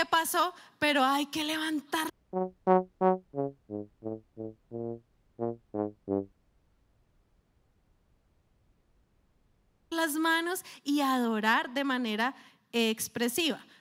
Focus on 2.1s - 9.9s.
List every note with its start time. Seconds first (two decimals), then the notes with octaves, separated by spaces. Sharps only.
2.33 F#3
2.67 F#3
3.01 F#3
3.35 C#3
3.69 G#2
4.03 A2
4.37 A2
4.72 A#2
5.39 A#2
5.74 G#2
6.08 G2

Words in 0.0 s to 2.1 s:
pasó, pero hay que levantar